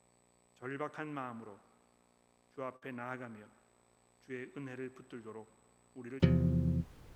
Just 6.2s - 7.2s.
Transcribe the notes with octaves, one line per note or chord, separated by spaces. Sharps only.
E2 C3 F3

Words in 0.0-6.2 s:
절박한 마음으로 주 앞에 나아가며 주의 은혜를 붙들도록 우리를